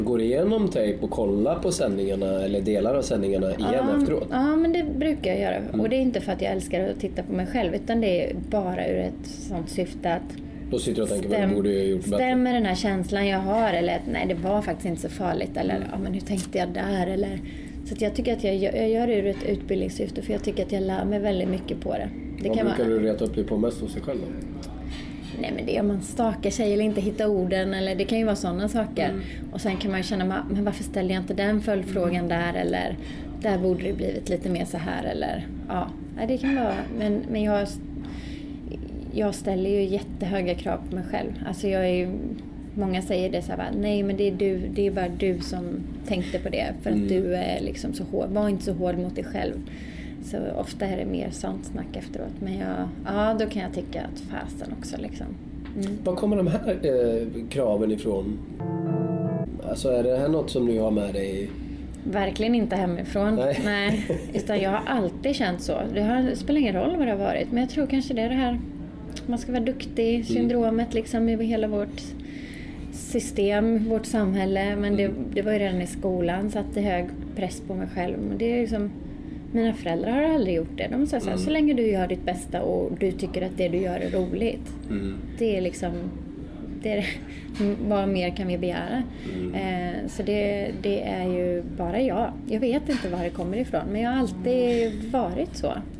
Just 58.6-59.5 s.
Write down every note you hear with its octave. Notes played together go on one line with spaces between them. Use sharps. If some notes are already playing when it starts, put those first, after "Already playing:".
Already playing: A2 D3 F3 A3 F5
D3 F#3 A#3 E5
B2 G#3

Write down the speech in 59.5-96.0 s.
Alltså är det här något som du har med dig? Verkligen inte hemifrån. Nej. Utan jag har alltid känt så. Det, har, det spelar ingen roll vad det har varit. Men jag tror kanske det är det här man ska vara duktig, syndromet liksom i hela vårt system, vårt samhälle. Men det, det var ju redan i skolan, satte hög press på mig själv. Men det är liksom, mina föräldrar har aldrig gjort det. De sa så här, så länge du gör ditt bästa och du tycker att det du gör är roligt. Det är liksom, det är, vad mer kan vi begära? Eh, så det, det är ju bara jag. Jag vet inte var det kommer ifrån men jag har alltid varit så.